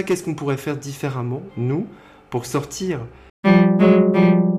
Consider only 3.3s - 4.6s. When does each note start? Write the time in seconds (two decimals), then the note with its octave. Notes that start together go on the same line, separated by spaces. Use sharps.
3.45 F3 G3
3.79 F#3 G#3
4.14 F3 G3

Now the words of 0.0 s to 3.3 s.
Qu'est-ce qu'on pourrait faire différemment, nous, pour sortir